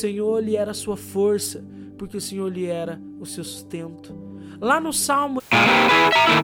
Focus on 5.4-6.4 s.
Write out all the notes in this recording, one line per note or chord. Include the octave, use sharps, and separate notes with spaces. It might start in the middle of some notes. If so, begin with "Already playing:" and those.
A#2 G#3
A#3 C4 D#4 G4 B4
E4 G#4 B4
E5 A#5
D#3 A3 A#3 E4